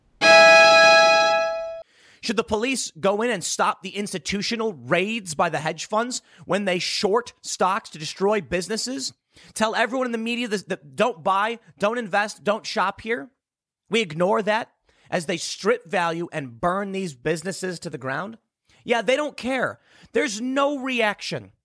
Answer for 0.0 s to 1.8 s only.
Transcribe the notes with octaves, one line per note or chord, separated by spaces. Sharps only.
E5 G#5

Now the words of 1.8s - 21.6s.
Should the police go in and stop the institutional raids by the hedge funds when they short stocks to destroy businesses? Tell everyone in the media that don't buy, don't invest, don't shop here. We ignore that as they strip value and burn these businesses to the ground. Yeah, they don't care. There's no reaction.